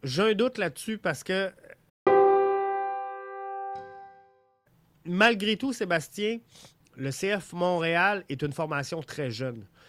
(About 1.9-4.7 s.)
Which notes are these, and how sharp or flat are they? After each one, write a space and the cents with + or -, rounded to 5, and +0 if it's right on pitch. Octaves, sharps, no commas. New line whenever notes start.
G4 +0 C5 -45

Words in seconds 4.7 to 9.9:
malgré tout, Sébastien, le CF Montréal est une formation très jeune.